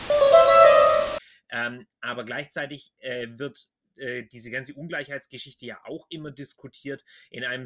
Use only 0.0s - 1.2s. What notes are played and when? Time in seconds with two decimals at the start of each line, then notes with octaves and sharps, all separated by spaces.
0.10 D5
0.21 C#5
0.32 C5 E5
0.48 C#5 E5
0.64 D5 D#5